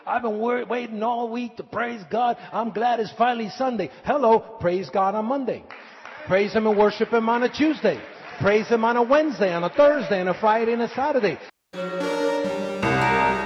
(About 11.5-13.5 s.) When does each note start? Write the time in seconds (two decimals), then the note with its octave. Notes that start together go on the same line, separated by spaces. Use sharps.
11.73 G#2 F3 F#4
12.00 D4 A#4 C#5
12.44 G3
12.83 C2
13.01 G#3 F#4 A#4